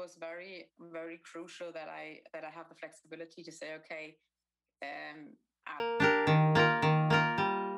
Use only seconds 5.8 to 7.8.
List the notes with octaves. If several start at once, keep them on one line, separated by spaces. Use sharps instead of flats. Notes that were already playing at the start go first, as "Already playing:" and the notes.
Already playing: A#3
D4 G4 A#4
D#3
A#3 F4 A#4
D#3
A#3 F4 A#4
G3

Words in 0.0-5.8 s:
was very, very crucial that I that I have the flexibility to say, okay, um, I